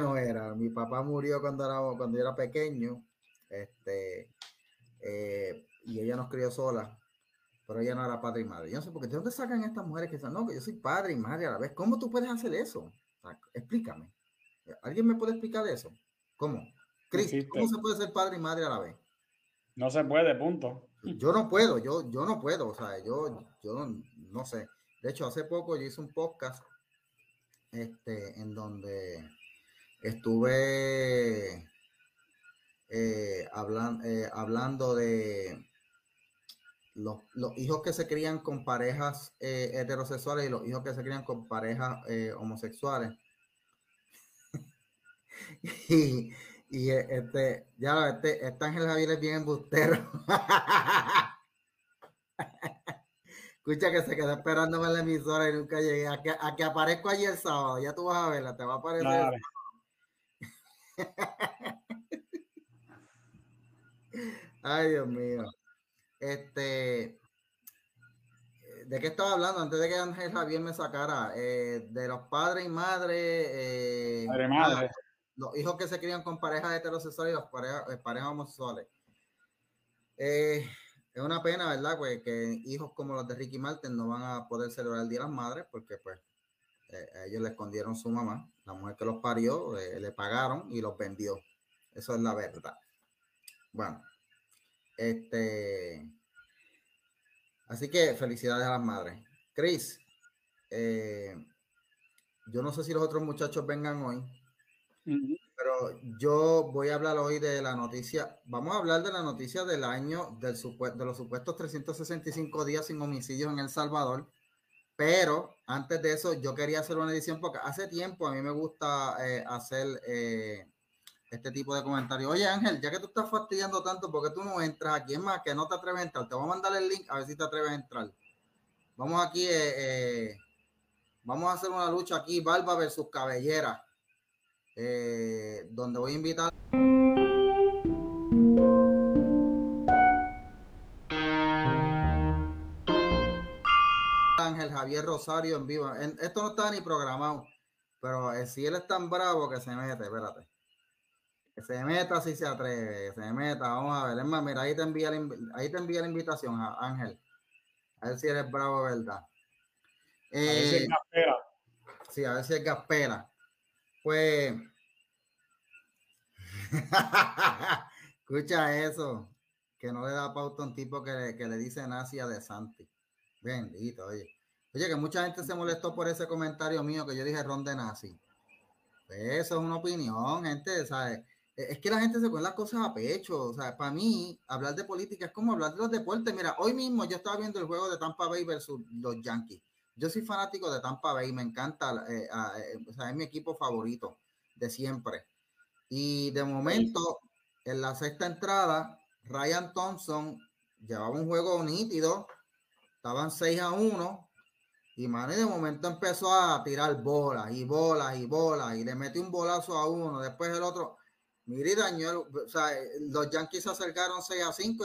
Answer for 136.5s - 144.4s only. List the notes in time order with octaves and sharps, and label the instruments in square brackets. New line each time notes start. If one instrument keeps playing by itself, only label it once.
[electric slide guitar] C4
G4
[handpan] E4
A#3
C5
D4
F#5
[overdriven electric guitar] D#3
[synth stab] C3
D#2
[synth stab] F3 D#4 [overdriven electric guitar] C5
[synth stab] A#1
[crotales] D6 D#6 F6 C7 D#7 F7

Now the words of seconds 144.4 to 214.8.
a Ángel Javier Rosario en vivo. esto no está ni programado, pero si él es tan bravo que se mete, espérate se meta si se atreve, se meta, vamos a ver. Es más, mira, ahí te envía la, ahí te envía la invitación, a Ángel. A ver si eres bravo, ¿verdad? Eh, a ver si es gaspera. Sí, a ver si es gaspera. Pues. Escucha eso. Que no le da pauta a un tipo que, que le dice nazi a De Santi. Bendito, oye. Oye, que mucha gente se molestó por ese comentario mío que yo dije ron de nazi. Pues eso es una opinión, gente, ¿sabes? Es que la gente se pone las cosas a pecho. O sea, para mí, hablar de política es como hablar de los deportes. Mira, hoy mismo yo estaba viendo el juego de Tampa Bay versus los Yankees. Yo soy fanático de Tampa Bay, me encanta, eh, eh, o sea, es mi equipo favorito de siempre. Y de momento, en la sexta entrada, Ryan Thompson llevaba un juego nítido, estaban 6 a 1, y Manny de momento empezó a tirar bolas y bolas y bolas, y le metió un bolazo a uno, después el otro Mire, daño, o sea, los Yankees se acercaron 6 a 5